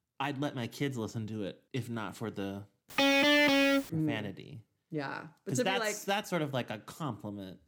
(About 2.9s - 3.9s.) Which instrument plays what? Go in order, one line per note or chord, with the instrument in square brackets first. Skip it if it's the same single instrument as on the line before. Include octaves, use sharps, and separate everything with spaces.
[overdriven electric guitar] C#4
D4
C#4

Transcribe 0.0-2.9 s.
I'd let my kids listen to it if not for the mm.